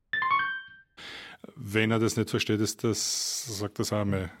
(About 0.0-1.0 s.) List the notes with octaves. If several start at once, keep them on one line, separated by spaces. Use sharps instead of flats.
A6
C6
C#6
G6